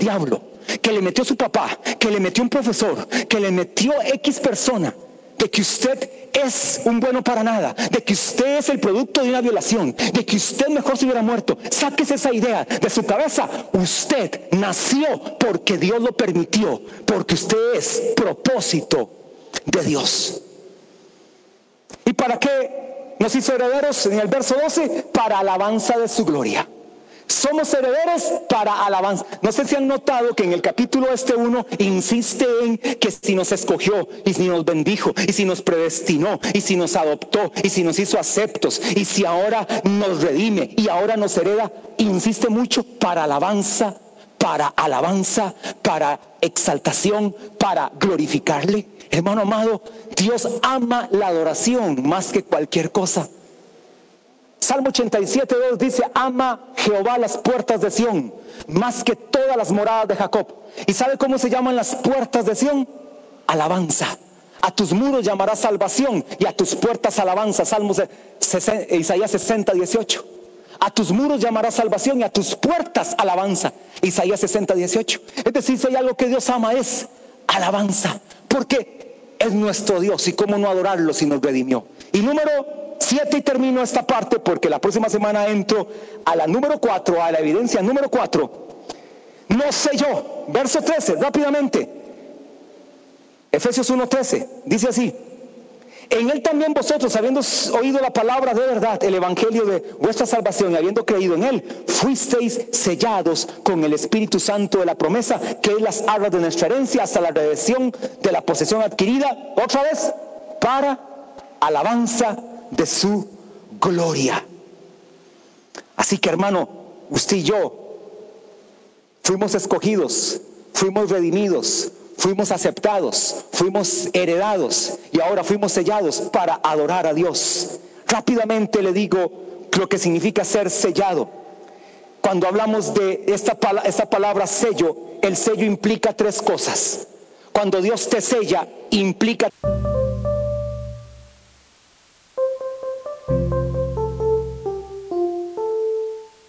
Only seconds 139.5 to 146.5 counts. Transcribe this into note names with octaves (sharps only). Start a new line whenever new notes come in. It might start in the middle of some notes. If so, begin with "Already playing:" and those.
C2 A#2 G3 D5
D5
C5
D5
C5
C5
C5
D5
C2 C3 F3 C5
C5
C5
A4
A4
G4
F4
A4